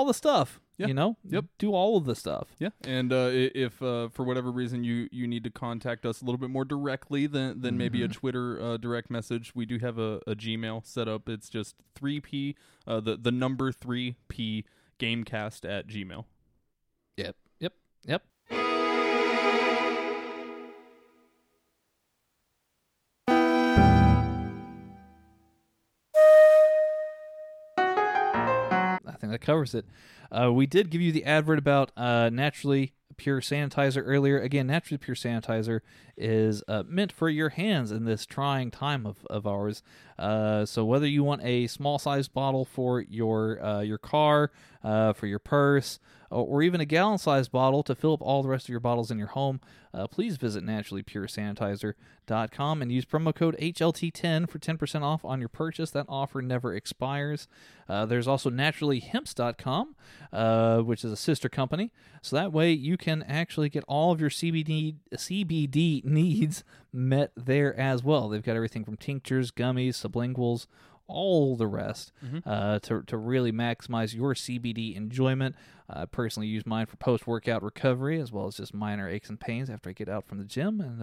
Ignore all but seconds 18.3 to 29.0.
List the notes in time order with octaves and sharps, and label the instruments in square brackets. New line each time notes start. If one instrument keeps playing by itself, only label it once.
[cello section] B3 E4 G#4 A#4
[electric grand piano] B3 E4 [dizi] G5
[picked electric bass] D#2 A2 G3
[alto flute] D#5
[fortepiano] F#4
G#4
G5
A#1
C5
F#3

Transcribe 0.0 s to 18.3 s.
the stuff. Yeah. You know, Yep. do all of the stuff. Yeah, and uh, if uh, for whatever reason you you need to contact us a little bit more directly than than maybe a Twitter uh, direct message, we do have a, a Gmail set up. It's just three p uh, the the number three p gamecast at Gmail. Yep, yep, yep.